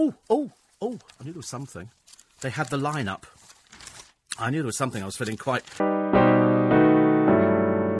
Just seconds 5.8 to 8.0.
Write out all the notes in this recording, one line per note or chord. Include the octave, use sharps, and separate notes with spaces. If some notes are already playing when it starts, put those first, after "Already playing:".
Already playing: G3 D#4 G4 B4
B2 G3 D#4 G4 C5
D#3 A3 D#4 F#4 B4
G2 F#3 A3 E4